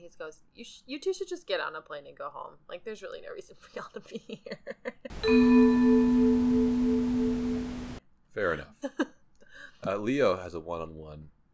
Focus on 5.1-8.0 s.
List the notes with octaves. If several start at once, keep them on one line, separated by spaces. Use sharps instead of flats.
B3 A4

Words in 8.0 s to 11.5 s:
Fair enough. Uh, Leo has a one-on-one